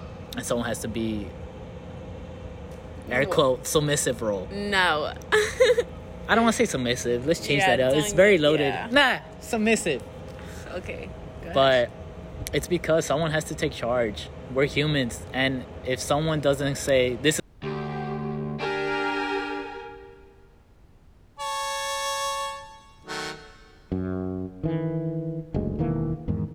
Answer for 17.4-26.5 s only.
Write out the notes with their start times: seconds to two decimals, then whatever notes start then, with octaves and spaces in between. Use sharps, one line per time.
17.63 D2 G4
18.60 D4 G4 A#4 G#5
21.40 C#5 A5
23.05 D#3 F#3 A3
23.92 F#2
24.63 D#3 E3
25.54 F#1 D2 G#3
25.79 E1 D#3 E3 A#3
26.28 E2 G#2 D#3